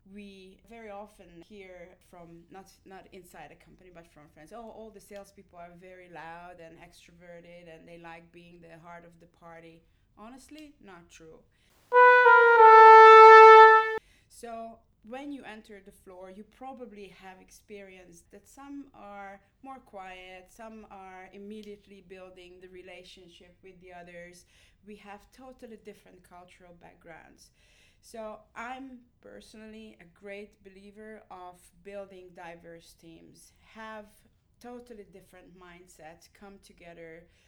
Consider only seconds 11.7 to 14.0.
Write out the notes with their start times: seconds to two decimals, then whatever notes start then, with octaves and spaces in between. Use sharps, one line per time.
11.94 B4
12.25 A#4
12.58 A4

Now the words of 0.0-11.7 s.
We very often hear from not not inside a company but from friends, oh all the salespeople are very loud and extroverted and they like being the heart of the party. Honestly, not true.